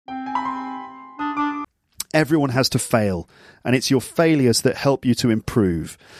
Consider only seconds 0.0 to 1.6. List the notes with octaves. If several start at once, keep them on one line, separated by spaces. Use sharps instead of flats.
C4 G5
G#5
B5
C6
D4 D#6
D4 D6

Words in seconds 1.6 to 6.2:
Everyone has to fail, and it's your failures that help you to improve.